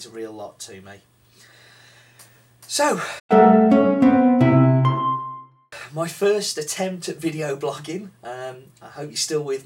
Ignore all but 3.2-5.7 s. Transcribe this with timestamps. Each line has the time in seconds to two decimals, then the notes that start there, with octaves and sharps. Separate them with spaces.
3.31 G3 A3 A4 A#4 E5 F#5
3.71 C#4
4.02 B3 C4
4.41 C3 E4
4.85 C6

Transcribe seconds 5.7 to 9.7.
my first attempt at video blogging. Um, I hope you're still with